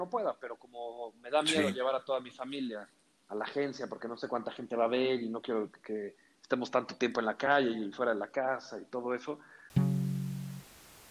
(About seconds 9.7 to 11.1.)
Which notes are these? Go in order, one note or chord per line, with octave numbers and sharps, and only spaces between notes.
C#3 F#3